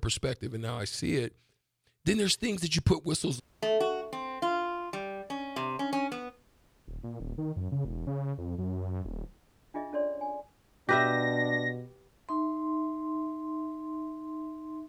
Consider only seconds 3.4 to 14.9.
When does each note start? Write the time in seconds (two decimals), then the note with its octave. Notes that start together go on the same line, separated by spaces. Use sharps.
3.62 A3
3.80 F#4
4.13 C4
4.42 F4
4.93 G3
5.30 C#4
5.56 C3
5.79 C#4
5.93 C#4
6.12 B3
6.88 D#1
7.04 A#2
7.20 D#1
7.38 D#3
7.56 F#2
7.72 C#3
7.85 E1
8.07 C#3
8.38 F2
8.58 F#2
9.05 D#1
9.74 D4 F4 G#4 D#5 E5
9.93 C#4 A4 C#5 D5 C6
10.21 G#5
10.89 B2 D4 G4 B4 E5 A#6
12.29 D#4 E5 C6